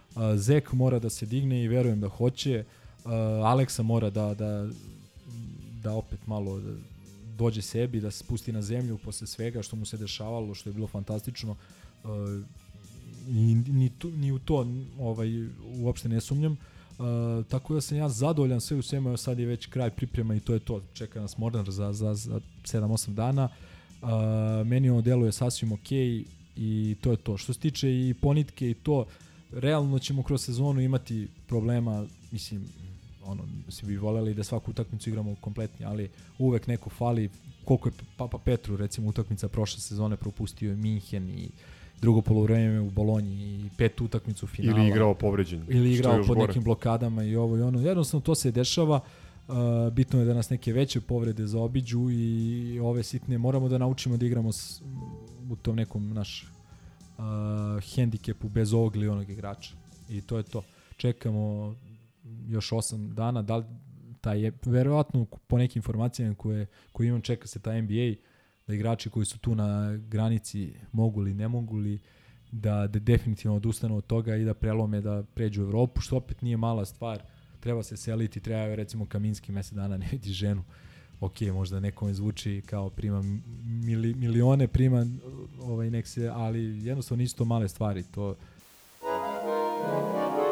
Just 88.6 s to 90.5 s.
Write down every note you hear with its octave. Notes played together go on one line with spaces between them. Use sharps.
F#2 C#4 E4 G#4 B4 A#5
G#3 F5
D#4 F4 A#4
D3 E3 F3 G#3 A#3 B4
C#4 D#4 F4 F#4 D5
F4 F#4 G#4 A4